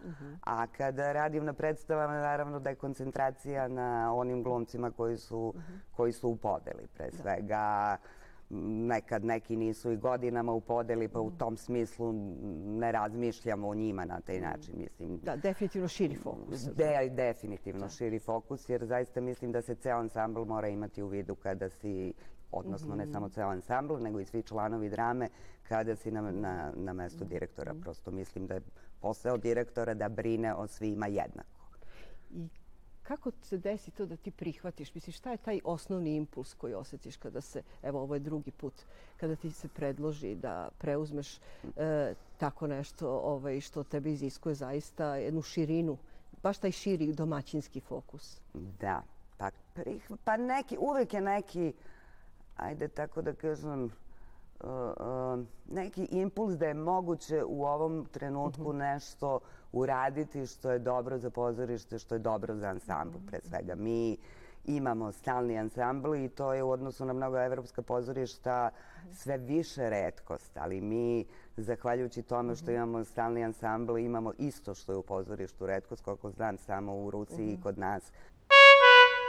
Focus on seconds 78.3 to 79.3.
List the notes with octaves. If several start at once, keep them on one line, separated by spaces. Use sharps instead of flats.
C#5
B4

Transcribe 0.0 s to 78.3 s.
Uh -huh. A kada radim na predstavama, naravno da je koncentracija na onim glumcima koji su, uh -huh. koji su u podeli, pre da. svega. Da nekad neki nisu i godinama u podeli, pa u tom smislu ne razmišljamo o njima na taj način, mislim. Da, definitivno širi fokus. De, definitivno da. širi fokus, jer zaista mislim da se ceo ansambl mora imati u vidu kada si odnosno mm -hmm. ne mhm. samo ceo ansambl, nego i svi članovi drame kada si na, na, na mestu direktora. -hmm. Prosto mislim da je posao direktora da brine o svima jednako. I Kako se desi to da ti prihvatiš? Misliš, šta je taj osnovni impuls koji osjetiš kada se, evo ovo je drugi put, kada ti se predloži da preuzmeš e, tako nešto ovaj, što tebe iziskuje zaista jednu širinu, baš taj širi domaćinski fokus? Da, pa, prih, pa neki, uvek je neki, ajde tako da kažem, neki impuls da je moguće u ovom trenutku uh mhm. nešto uraditi što je dobro za pozorište, što je dobro za ansambl pre svega. Mi imamo stalni ansambl i to je u odnosu na mnogo evropska pozorišta sve više redkost, ali mi, zahvaljujući tome što mhm. imamo stalni ansambl, imamo isto što je u pozorištu redkost, koliko znam samo u Rusiji i kod nas,